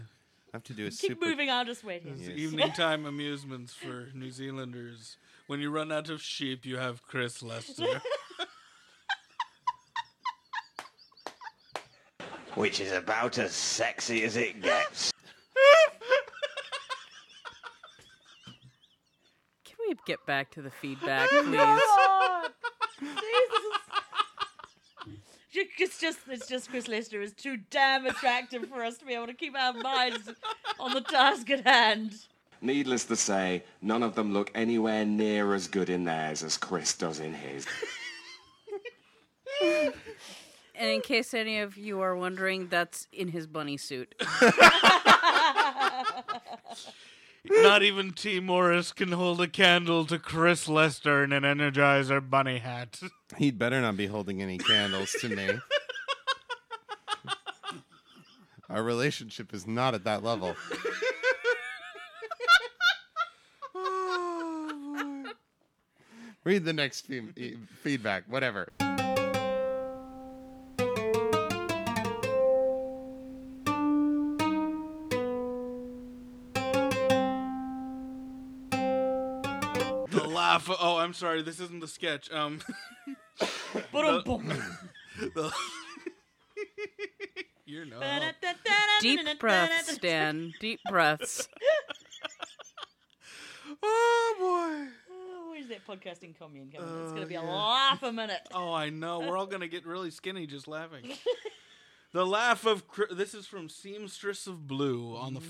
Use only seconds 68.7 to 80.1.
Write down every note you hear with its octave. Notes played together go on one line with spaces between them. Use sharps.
C#4
C4
C#4
C4
B3
A3
A#3
D#4
F4
E4
A#3
A3
A#3
C4
D4
D#4
B3
C4
C#4
C4
C4
C4
C#4
D4
B3
C4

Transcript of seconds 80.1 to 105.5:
The laugh. Oh, I'm sorry. This isn't the sketch. Um, Ba-dum-bum. you know. Deep breaths, Dan. Deep breaths. Oh boy. Oh, where's that podcasting commune coming? it's oh, going to be a laugh a minute. Oh, I know. We're all gonna get really skinny just laughing. The laugh of Chri- this is from Seamstress of Blue on the mm-hmm.